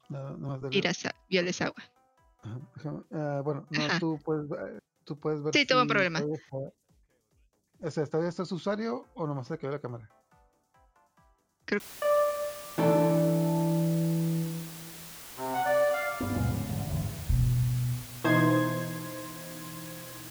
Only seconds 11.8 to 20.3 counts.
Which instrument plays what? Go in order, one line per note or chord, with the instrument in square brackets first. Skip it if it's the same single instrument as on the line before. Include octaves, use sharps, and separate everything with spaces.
[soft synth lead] D5
[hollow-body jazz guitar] E3 D4 A4
[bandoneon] C3
F#5
D5
F5
[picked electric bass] G2 B3
D#2 B2 F3 G#3
G#2 C#3
A1 G#2 D3
A1 E2
[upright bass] B2
[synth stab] B2 E3 D#4 C5 C6 G#6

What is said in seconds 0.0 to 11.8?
No, no. Ajá, déjame- ah, bueno, no, Ajá. tú puedes, eh, tú puedes ver. Sí, tuvo un si problema. está- O sea, ¿todavía está su usuario o nomás se quedó la cámara? Creo